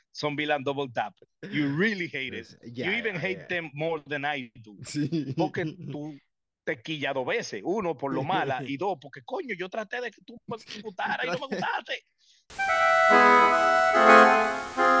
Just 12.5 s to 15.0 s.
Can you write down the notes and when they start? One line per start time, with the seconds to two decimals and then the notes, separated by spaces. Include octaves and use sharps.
12.59 G5
12.68 E5 F#5
13.10 G#3 B3 E4 G#4
13.52 E5 F#5
13.93 A3 C4 F4 G#4 E5 F#5
14.08 F#5 G#5
14.77 C4 F4 G#4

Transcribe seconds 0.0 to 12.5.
Zombieland Double Tap. You really hate it. Pues, you even hate them more than I do. Sí. Porque tú te quillas dos veces. Uno, por lo mala. Y dos, porque coño, yo traté de que tú me gustaras y no me gustaste.